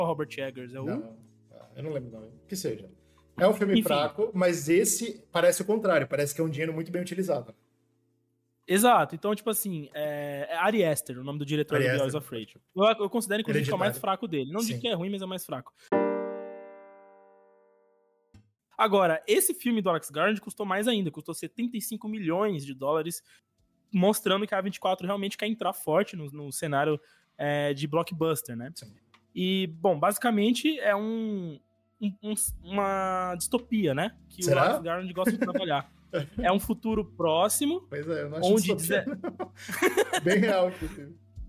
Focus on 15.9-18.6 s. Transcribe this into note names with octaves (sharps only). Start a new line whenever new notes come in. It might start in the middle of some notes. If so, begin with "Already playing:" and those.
G3 A#3 D4 G4